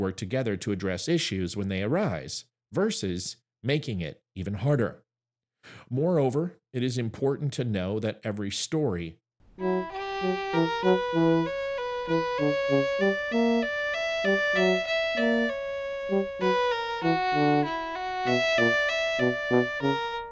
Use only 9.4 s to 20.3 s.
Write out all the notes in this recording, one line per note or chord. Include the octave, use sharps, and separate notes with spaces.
F#3 E4
G4
F#3
E3 A#4
F#3 B4
E3
C#5
B4
E3 B4
D3 C#5
C#3
G3 D5
A#3 E5
D5
E5
G3 D5
F#3 E5
E5
A#3 D5
C#5
G3
F#3 B4
A#4
E3 F#4
D3
E4
F#4
B2 E5
A#2 D5
E5
B2 D5
B2
C#3 A#4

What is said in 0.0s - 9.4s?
work together to address issues when they arise, versus making it even harder. Moreover, it is important to know that every story